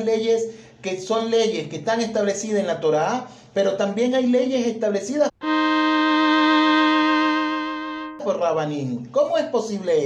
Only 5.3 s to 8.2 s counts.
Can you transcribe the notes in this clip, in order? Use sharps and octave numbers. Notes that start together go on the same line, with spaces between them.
D#4 C5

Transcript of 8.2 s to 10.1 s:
por Rabanín. ¿Cómo es posible